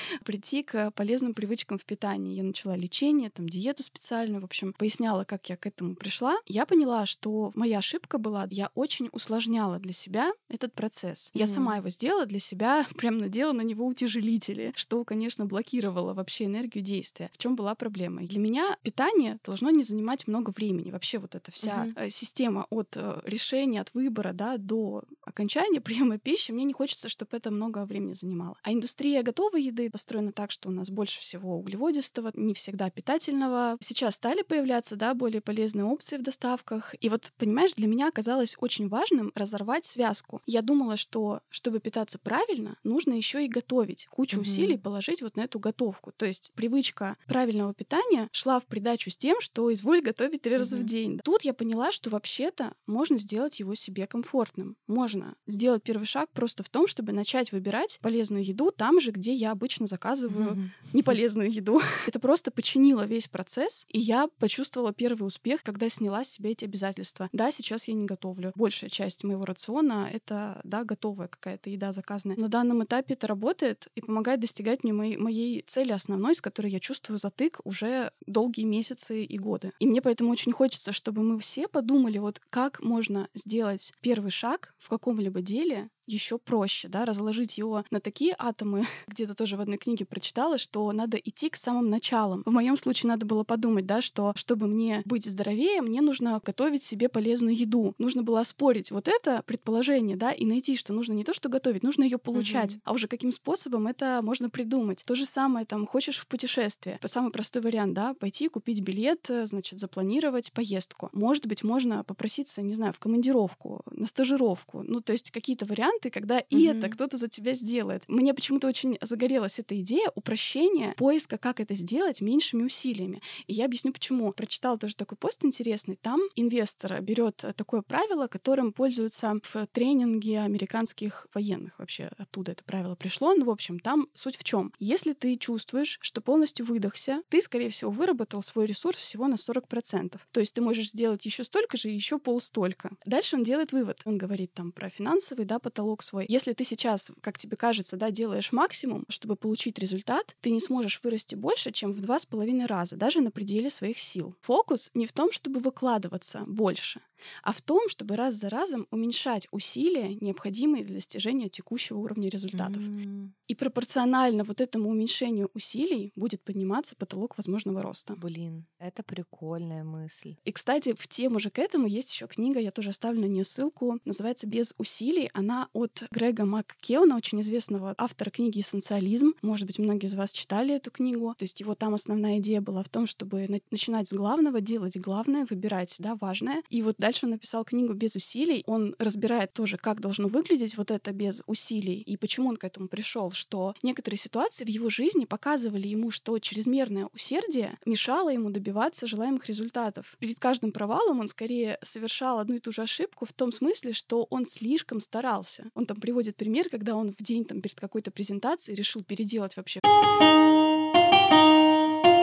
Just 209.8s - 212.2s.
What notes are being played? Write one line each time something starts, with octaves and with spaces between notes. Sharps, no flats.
G#4
G#4
D#4
F4
G4
D#4
F4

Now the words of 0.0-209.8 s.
прийти к полезным привычкам в питании. Я начала лечение, там диету специальную, в общем, поясняла, как я к этому пришла. Я поняла, что моя ошибка была, я очень усложняла для себя этот процесс. Я сама его сделала для себя, прям надела на него утяжелители, что, конечно, блокировало вообще энергию действия. В чем была проблема? Для меня питание должно не занимать много времени. Вообще вот эта вся mm-hmm. система от э, решения, от выбора да, до окончания приема пищи, мне не хочется, чтобы это много времени занимало. А индустрия готовой еды построена так, что у нас больше всего углеводистого, не всегда питательного. Сейчас стали появляться да, более полезные опции в доставках. И вот, понимаешь, для меня оказалось казалось очень важным разорвать связку. Я думала, что чтобы питаться правильно, нужно еще и готовить. Кучу угу. усилий положить вот на эту готовку. То есть привычка правильного питания шла в придачу с тем, что изволь готовить три раза угу. в день. Тут я поняла, что вообще-то можно сделать его себе комфортным. Можно сделать первый шаг просто в том, чтобы начать выбирать полезную еду там же, где я обычно заказываю угу. неполезную еду. Это просто починило весь процесс, и я почувствовала первый успех, когда сняла с себя эти обязательства. Да, сейчас я не готовлю. Большая часть моего рациона— это, да, готовая какая-то еда заказанная. На данном этапе это работает и помогает достигать мне моей, моей цели основной, с которой я чувствую затык уже долгие месяцы и годы. И мне поэтому очень хочется, чтобы мы все подумали, вот как можно сделать первый шаг в каком-либо деле, еще проще, да, разложить его на такие атомы. Где-то тоже в одной книге прочитала, что надо идти к самым началам. В моем случае надо было подумать, да, что чтобы мне быть здоровее, мне нужно готовить себе полезную еду. Нужно было оспорить вот это предположение, да, и найти, что нужно не то, что готовить, нужно ее получать, uh-huh. а уже каким способом это можно придумать. То же самое, там, хочешь в путешествие. Самый простой вариант, да, пойти купить билет, значит, запланировать поездку. Может быть, можно попроситься, не знаю, в командировку, на стажировку. Ну, то есть какие-то варианты варианты, когда и mm-hmm. это кто-то за тебя сделает. Мне почему-то очень загорелась эта идея упрощения поиска, как это сделать меньшими усилиями. И я объясню, почему. Прочитала тоже такой пост интересный. Там инвестор берет такое правило, которым пользуются в тренинге американских военных. Вообще оттуда это правило пришло. Ну, в общем, там суть в чем? Если ты чувствуешь, что полностью выдохся, ты, скорее всего, выработал свой ресурс всего на 40%. То есть ты можешь сделать еще столько же и еще полстолько. Дальше он делает вывод. Он говорит там про финансовый, да, потолок потолок свой. Если ты сейчас, как тебе кажется, да, делаешь максимум, чтобы получить результат, ты не сможешь вырасти больше, чем в два с половиной раза, даже на пределе своих сил. Фокус не в том, чтобы выкладываться больше, а в том, чтобы раз за разом уменьшать усилия, необходимые для достижения текущего уровня результатов. Mm-hmm. И пропорционально вот этому уменьшению усилий будет подниматься потолок возможного роста. Блин, это прикольная мысль. И, кстати, в тему же к этому есть еще книга, я тоже оставлю на нее ссылку, называется «Без усилий». Она от Грега МакКеона, очень известного автора книги «Эссенциализм». Может быть, многие из вас читали эту книгу. То есть его там основная идея была в том, чтобы начинать с главного, делать главное, выбирать да, важное. И вот дальше он написал книгу «Без усилий». Он разбирает тоже, как должно выглядеть вот это без усилий и почему он к этому пришел, что некоторые ситуации в его жизни показывали ему, что чрезмерное усердие мешало ему добиваться желаемых результатов. Перед каждым провалом он скорее совершал одну и ту же ошибку в том смысле, что он слишком старался. Он там приводит пример, когда он в день там перед какой-то презентацией решил переделать вообще